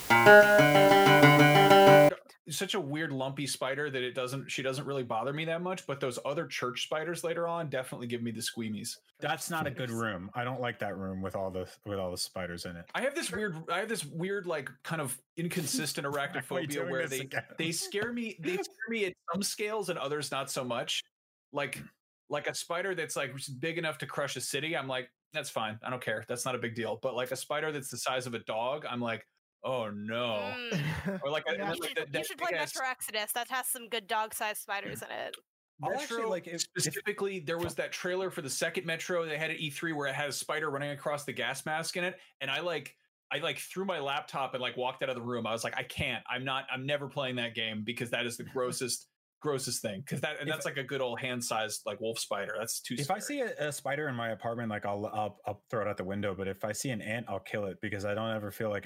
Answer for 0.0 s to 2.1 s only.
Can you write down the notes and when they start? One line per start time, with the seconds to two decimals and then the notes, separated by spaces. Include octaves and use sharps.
0.10 A#2
0.26 G#3
0.42 G#3
0.58 D3
0.75 G3
0.91 G3
1.06 D3
1.22 D3
1.39 D3
1.55 G3
1.70 G3
1.87 D3